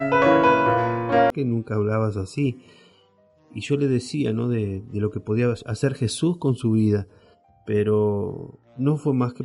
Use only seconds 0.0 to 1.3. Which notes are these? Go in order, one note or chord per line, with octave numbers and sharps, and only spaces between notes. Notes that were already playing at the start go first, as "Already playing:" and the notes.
Already playing: C#3 E5
B4
E3 A#3 C#4 C#5
B4
A#2
A#3 C#4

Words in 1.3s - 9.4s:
que nunca hablabas así y yo le decía ¿no? de, de lo que podía hacer Jesús con su vida pero no fue más que